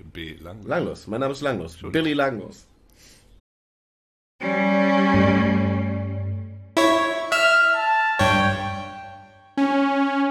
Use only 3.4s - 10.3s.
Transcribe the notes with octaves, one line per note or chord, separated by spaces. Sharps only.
G3 C#4
G2 A3
E4 C#5
E5 E6 F6
A5
G2 C#5 G5
C#4